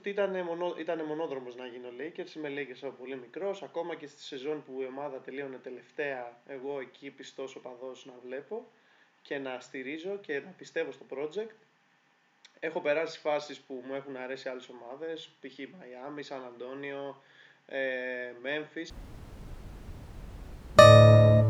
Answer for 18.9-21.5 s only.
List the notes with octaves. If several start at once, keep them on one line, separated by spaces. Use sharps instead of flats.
D2 A2 D5 D#5